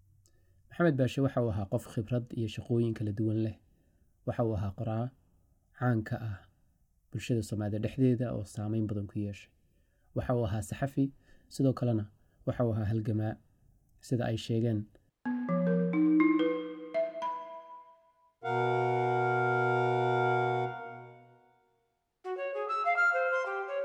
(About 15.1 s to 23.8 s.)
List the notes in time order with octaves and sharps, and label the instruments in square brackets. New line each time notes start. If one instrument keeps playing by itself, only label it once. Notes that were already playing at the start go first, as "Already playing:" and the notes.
[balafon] B3
F3
A#4
D#4
E4
B4
E5
B5
[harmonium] B2 A#4 F5 F#5
[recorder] F#4
C#5
G#4
E6
F5
F6
C5
C6
G4
C#5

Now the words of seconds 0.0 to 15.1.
Maxamed baashe waxa uu ahaa qof khibrad iyo shaqooyin kala duwan leh. Waxa uu ahaa qoraa caan ka ah bulshada soomaalida dhexdeeda oo saameyn badan ku yeeshay. Waxa uu ahaa saxafi sidoo kalena waxa uu ahaa halgamaa sida ay sheegeen